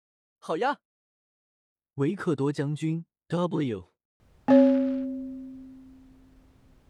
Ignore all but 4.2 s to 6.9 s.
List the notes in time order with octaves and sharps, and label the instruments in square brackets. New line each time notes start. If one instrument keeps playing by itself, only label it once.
[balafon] C4 C#5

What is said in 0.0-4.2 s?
好呀。” 维克多将军，W